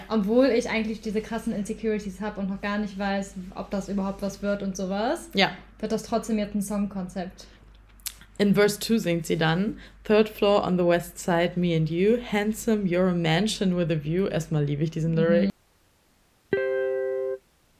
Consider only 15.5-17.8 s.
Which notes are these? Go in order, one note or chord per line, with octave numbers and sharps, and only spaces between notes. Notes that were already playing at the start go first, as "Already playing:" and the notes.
G4 C5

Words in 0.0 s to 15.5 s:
Obwohl ich eigentlich diese krassen Insecurities habe und noch gar nicht weiß, ob das überhaupt was wird und sowas. Ja. Wird das trotzdem jetzt ein Songkonzept. In Verse 2 singt sie dann, Third floor on the west side, me and you, handsome, you're a mansion with a view. Erstmal liebe ich diesen Lyric.